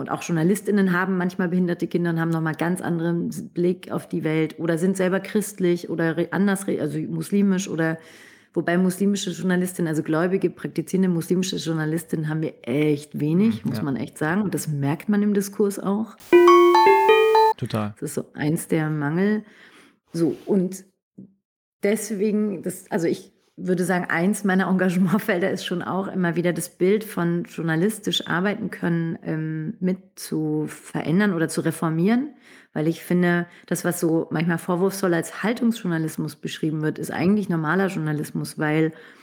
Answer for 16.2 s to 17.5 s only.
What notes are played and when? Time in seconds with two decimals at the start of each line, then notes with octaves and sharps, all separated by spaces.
16.33 F4
16.48 C#6
16.75 A5
16.86 G4
17.09 A4
17.35 A5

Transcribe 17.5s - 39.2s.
Total. Das ist so eins der Mangel. So, und deswegen, das, also ich würde sagen, eins meiner Engagementfelder ist schon auch immer wieder das Bild von journalistisch arbeiten können ähm, mit zu verändern oder zu reformieren, weil ich finde, das, was so manchmal vorwurfsvoll als Haltungsjournalismus beschrieben wird, ist eigentlich normaler Journalismus, weil